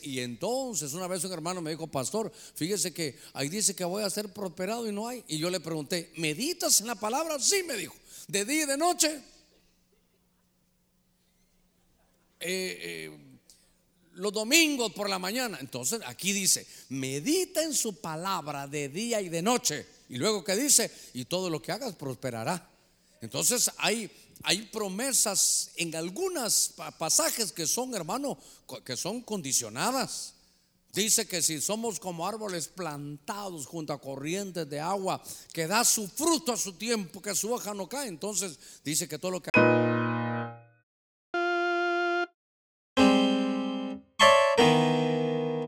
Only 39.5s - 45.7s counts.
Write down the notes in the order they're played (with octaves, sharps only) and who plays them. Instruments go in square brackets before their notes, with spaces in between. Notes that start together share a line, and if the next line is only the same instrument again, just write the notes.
[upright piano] A#2 D#4 B4 D#7
[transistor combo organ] F4
[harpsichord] G3 G#3 C4
C#5 D5 E5 A5 C6 C#6
D#3 E3 B3 A#4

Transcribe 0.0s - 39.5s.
Y entonces una vez un hermano me dijo, pastor, fíjese que ahí dice que voy a ser prosperado y no hay. Y yo le pregunté, ¿meditas en la palabra? Sí, me dijo. De día y de noche. Eh, eh, los domingos por la mañana. Entonces aquí dice, medita en su palabra de día y de noche. Y luego que dice, y todo lo que hagas prosperará. Entonces hay, hay promesas en algunos pasajes que son, hermano, que son condicionadas. Dice que si somos como árboles plantados junto a corrientes de agua, que da su fruto a su tiempo, que su hoja no cae, entonces dice que todo lo que